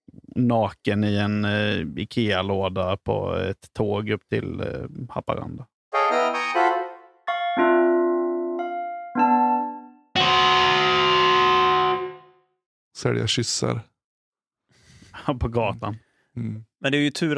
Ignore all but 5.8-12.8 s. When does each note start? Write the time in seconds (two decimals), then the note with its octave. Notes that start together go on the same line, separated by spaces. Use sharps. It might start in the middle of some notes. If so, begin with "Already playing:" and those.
5.94 G#4 A4 C#5 D#5 F5 G5
6.11 B3 E4 D#5 G5 A#5 F6
6.34 G5 G#5 A#5 C#6 D#6
6.55 F4 F#4 A4 C5 B5
7.27 F5 C#6 A6
7.57 C4 D4 F4 E5
8.59 F5
9.15 B3 D4 A5
10.16 F#4 C5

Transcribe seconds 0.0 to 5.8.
naken i en eh, Ikea-låda på ett tåg upp till eh, Haparanda.